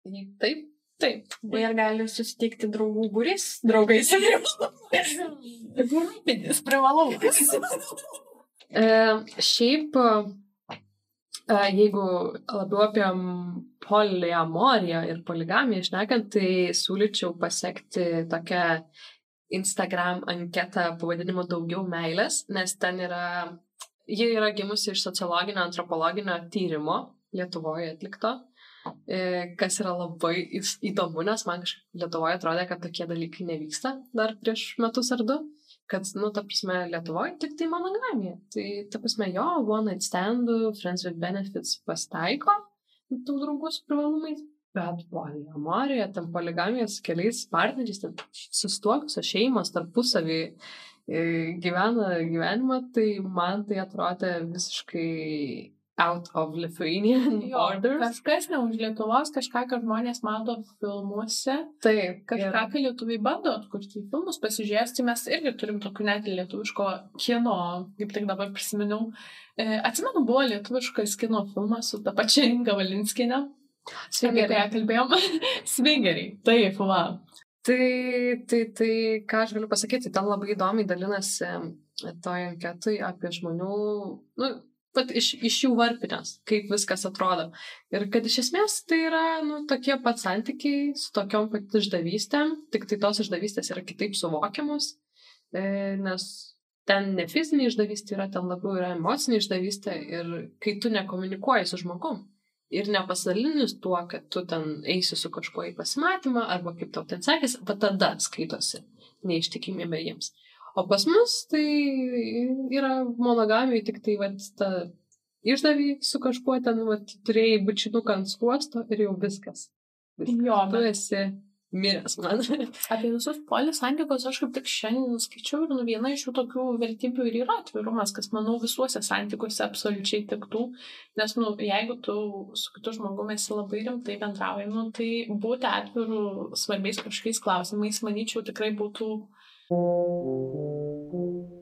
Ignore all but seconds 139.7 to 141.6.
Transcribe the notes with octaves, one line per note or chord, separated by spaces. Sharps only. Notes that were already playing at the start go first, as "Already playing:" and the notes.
Already playing: F3
C3
D3
F3